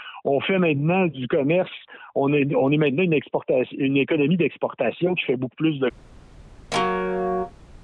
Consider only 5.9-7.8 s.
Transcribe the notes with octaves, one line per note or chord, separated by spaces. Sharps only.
F#3 G#3 A#3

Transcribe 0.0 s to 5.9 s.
On fait maintenant du commerce, on est, on est maintenant une exportation, une économie d'exportation qui fait beaucoup plus de